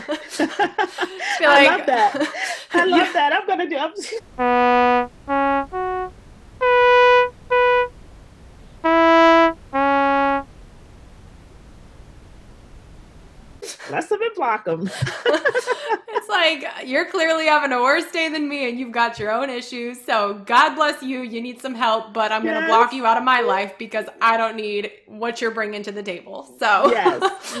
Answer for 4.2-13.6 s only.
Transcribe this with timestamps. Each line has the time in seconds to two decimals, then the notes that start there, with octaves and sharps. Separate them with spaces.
4.39 B3
5.29 C#4
5.73 F#4
6.62 B4
7.51 B4
8.85 E4
9.75 C#4